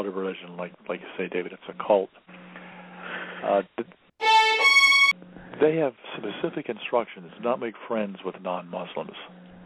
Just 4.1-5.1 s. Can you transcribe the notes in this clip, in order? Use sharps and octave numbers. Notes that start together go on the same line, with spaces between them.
A4
C#6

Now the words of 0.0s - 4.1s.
it a religion, like like you say, David. It's a cult. Uh,